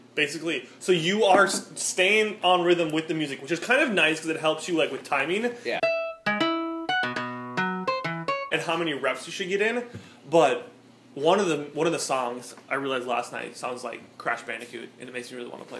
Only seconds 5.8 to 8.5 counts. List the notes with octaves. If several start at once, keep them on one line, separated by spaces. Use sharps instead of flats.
E5
G#3
E4
F#5
B2
B2
F#3
C5
E3
C#5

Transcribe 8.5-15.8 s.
and how many reps you should get in. But one of the one of the songs I realized last night sounds like Crash Bandicoot, and it makes me really want to play.